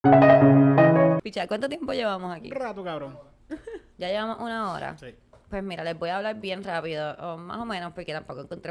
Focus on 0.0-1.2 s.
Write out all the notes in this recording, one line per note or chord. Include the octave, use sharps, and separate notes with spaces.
C#3 F#5
E5
D#5
E5
C#3
E3 D#5
C#5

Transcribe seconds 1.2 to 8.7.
Picha, ¿cuánto tiempo llevamos aquí? Un rato, cabrón. Ya llevamos una hora. Sí. Pues mira, les voy a hablar bien rápido, o más o menos, porque tampoco encontré